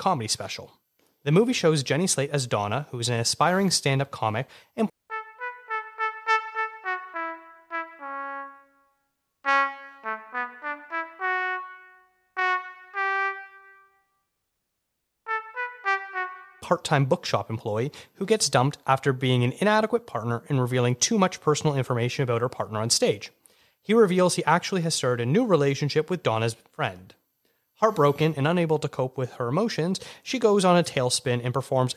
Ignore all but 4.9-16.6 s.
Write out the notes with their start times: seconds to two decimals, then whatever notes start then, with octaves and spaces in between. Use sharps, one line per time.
5.11 A4
5.40 B4
5.70 A4
5.99 A4
6.28 A4
6.56 A4
6.85 F#4
7.14 E4
7.72 E4
8.01 C#4
9.47 C#4
10.05 A3
10.34 B3
10.63 D4
10.92 E4
11.21 F#4
12.37 F#4
12.96 G4
15.28 A4
15.56 B4
15.86 G4
16.15 F#4